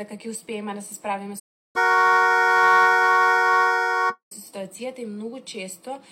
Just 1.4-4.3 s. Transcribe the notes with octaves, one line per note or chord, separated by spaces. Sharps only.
F#4 A#4 C#6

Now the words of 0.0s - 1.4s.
дека ќе успееме да се справиме